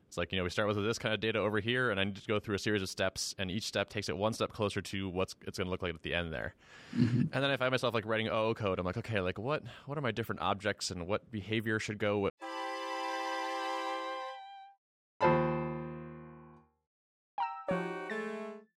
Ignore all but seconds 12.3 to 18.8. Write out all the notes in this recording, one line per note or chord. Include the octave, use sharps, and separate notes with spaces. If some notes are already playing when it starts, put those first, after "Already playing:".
E4 G4 C5 G5 A5 B5
D#2 F3 C5 A5 B5
G5 A#5 E6
F3 D#4 F#4 G4 C#5
G#3 A3 A6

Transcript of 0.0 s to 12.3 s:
It's like you know we start with this kind of data over here, and I need to go through a series of steps, and each step takes it one step closer to what's it's going to look like at the end there. And then I find myself like writing OO code. I'm like, okay, like what what are my different objects, and what behavior should go